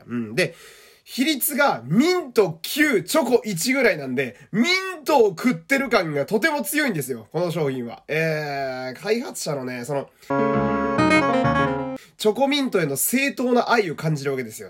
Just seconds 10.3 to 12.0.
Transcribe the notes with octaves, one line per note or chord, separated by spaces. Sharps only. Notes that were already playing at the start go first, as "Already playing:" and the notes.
Already playing: C#3 C#4
A3
C#2
C#3
A3
F#2 D#4
C#3 D#4
C#4
A#3 C4
D#2 C#4
C#3 C#4
C4
C4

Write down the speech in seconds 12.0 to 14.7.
チョコミントへの正当な愛を感じるわけですよ。